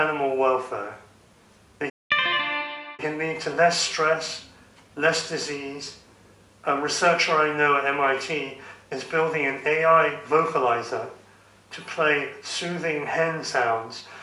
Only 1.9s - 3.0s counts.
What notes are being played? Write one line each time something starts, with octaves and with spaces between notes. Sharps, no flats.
D5
C5
F4
D5
D4